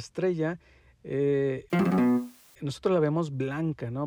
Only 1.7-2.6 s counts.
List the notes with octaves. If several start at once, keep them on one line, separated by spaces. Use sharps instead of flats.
F3
G2
F2
F#2
B2